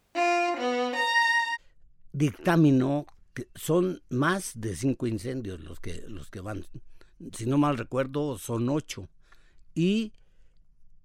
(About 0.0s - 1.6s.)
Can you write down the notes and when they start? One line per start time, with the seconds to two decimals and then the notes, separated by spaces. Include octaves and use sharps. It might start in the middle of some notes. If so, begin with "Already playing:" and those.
0.15 F4
0.58 B3
0.96 A#5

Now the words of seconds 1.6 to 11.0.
dictaminó son más de cinco incendios los que, los que van. Si no mal recuerdo, son ocho. Y